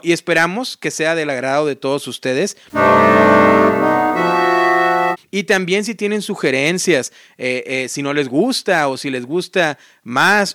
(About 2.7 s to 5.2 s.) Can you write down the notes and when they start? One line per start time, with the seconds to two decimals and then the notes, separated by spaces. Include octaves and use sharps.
2.75 G2 C3 A3 D4 D#4
3.81 B3 D#4
4.15 F3 F#4 E5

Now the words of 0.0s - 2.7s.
Y esperamos que sea del agrado de todos ustedes.